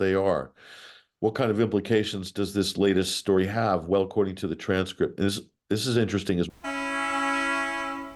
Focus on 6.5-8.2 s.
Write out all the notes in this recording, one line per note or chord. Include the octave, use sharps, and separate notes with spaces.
C#4 E4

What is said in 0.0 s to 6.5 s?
they are. What kind of implications does this latest story have? Well, according to the transcript, this this is interesting as